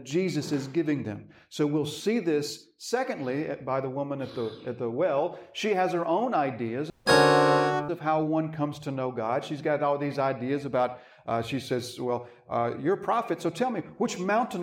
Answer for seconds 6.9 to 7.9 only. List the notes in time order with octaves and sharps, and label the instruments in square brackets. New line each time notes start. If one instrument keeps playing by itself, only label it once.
[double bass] D3 [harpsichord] C#4 A#4 G#5 [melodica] F#4 [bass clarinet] C5